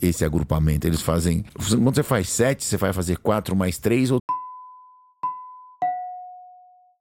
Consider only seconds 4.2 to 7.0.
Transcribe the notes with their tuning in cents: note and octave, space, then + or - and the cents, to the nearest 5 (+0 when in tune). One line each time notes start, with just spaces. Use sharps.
B5 +30
B5 +30
F#5 -30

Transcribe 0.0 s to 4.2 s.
esse, agrupamento. Eles fazem. Quando você faz sete, você vai fazer quatro mais três ou